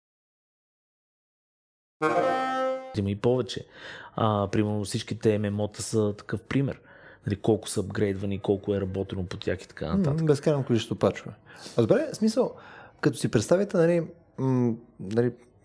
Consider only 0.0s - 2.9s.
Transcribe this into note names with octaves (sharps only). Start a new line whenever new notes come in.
D#3
A#2
F3
C4